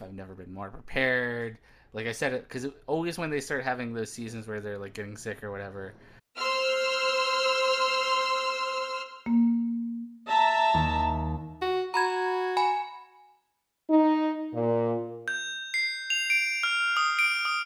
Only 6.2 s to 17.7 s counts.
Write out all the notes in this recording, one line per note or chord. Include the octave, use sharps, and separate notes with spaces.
C5 C6 E6 F6
A#3
E5 A5 A#5
D#2
F#4
F#4 A#5 B5 G#6
G#5 B5
D#4
A#2
G6
C7
F7
D7
F6
D#6
D7
D#6